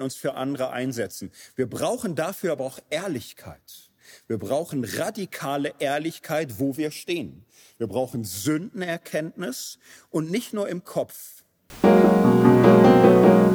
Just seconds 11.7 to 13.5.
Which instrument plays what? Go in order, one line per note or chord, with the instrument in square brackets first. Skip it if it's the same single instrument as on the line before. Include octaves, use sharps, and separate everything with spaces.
[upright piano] F#3 [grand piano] G#3 A#3
[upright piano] F#3
B2
B2
[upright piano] F#3 [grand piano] G#3 A#3
[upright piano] B2 [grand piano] A#3 C4
[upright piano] F#3 [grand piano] A3 B3
[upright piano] F#3 [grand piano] G#3 A#3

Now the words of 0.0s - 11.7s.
uns für andere einsetzen. Wir brauchen dafür aber auch Ehrlichkeit. Wir brauchen radikale Ehrlichkeit, wo wir stehen. Wir brauchen Sündenerkenntnis und nicht nur im Kopf.